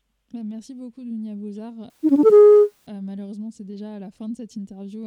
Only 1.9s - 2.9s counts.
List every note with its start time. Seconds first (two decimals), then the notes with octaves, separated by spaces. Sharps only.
2.03 D#4
2.10 C#4
2.17 D4
2.24 A4
2.31 G#4